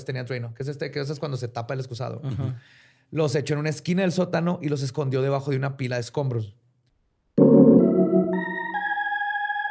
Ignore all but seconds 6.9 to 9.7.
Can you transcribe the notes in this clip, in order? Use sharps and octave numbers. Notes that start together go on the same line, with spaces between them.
D3 F#3 A3 A#3 C4 C#4
F#3 E4
A#5
G#5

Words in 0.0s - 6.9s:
Tenía Drano, que es este, que eso es cuando se tapa el excusado. Los echó en una esquina del sótano y los escondió debajo de una pila de escombros.